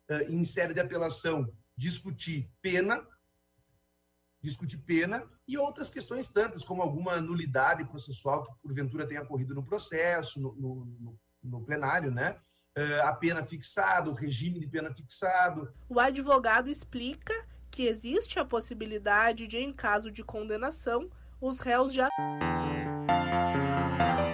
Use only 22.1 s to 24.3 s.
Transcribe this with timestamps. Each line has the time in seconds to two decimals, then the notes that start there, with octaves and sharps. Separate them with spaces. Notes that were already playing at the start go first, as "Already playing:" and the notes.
Already playing: G5 A#5
22.18 D3
22.41 E2
22.63 D3
22.86 D3
23.09 F2 F5 A5
23.32 F2
23.54 C#3
23.77 F2
24.00 E2 F5
24.09 G5
24.18 D5